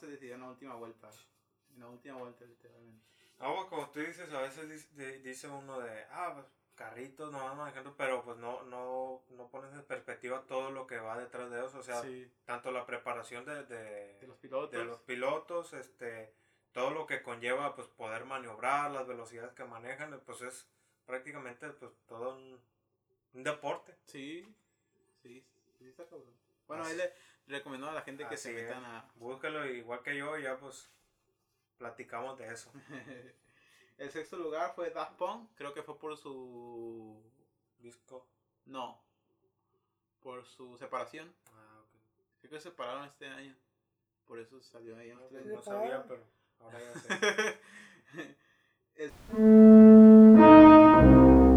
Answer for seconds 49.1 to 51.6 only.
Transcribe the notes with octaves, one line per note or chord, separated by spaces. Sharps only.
A3
D#4
C2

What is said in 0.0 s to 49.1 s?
se decidió en la última vuelta. En la última vuelta, literalmente. Ah, como tú dices, a veces dice uno de, ah, pues carritos no van manejando, pero pues no, no, no pones en perspectiva todo lo que va detrás de eso, o sea, tanto la preparación de, de, los pilotos, de los pilotos, este, todo lo que conlleva pues poder maniobrar, las velocidades que manejan, pues es prácticamente pues todo un, deporte. Sí, sí, sí está cabrón. Bueno, ahí le recomiendo a la gente que se metan a... Búscalo igual que yo, ya pues platicamos de eso. El sexto lugar fue Daft Punk, creo que fue por su disco. No, por su separación. Ah, ok. Creo que se separaron este año. Por eso salió ahí en no, no sabía, pero ahora ya sé. el